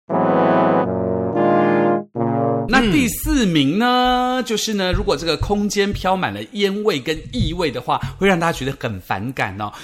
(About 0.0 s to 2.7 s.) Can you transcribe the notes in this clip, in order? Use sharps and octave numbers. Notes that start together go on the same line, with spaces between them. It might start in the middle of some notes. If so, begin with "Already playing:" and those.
A2 E3 F#3 G#3 B3 C4
F#2 A#2
A#2 D#3 G#3 D4 F4
A#2 C#3